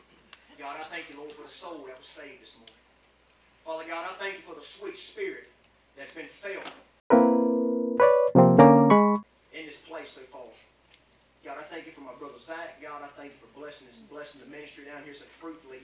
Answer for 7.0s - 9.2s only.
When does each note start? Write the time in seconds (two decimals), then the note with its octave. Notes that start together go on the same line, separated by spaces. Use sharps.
7.10 A#3 C4 E4 A#4 B4
8.00 B4 C#5 D5
8.35 C3 F3 A#3 C4
8.58 D3 A#3 C#4 A#5 D6
8.90 G#3 B5 C#6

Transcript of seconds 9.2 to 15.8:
in this place so far. God, I thank you for my brother Zach. God, I thank you for blessing blessing the ministry down here so fruitfully.